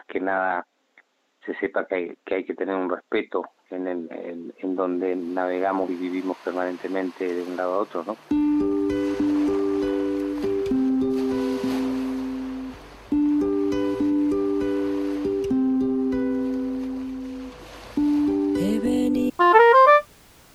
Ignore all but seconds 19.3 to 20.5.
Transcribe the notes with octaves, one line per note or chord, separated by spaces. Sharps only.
F4
A4
A#4
C5
D5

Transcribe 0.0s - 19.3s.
que nada se sepa que hay que, hay que tener un respeto en, el, en donde navegamos y vivimos permanentemente de un lado a otro, ¿no?